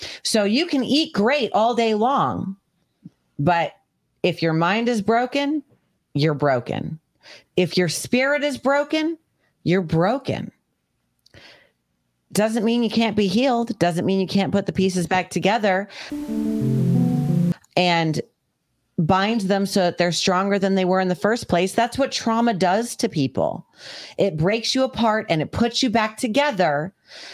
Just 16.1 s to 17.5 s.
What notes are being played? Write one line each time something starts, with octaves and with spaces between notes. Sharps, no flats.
D4
A3
A3
C3
F3
B3
D3
F3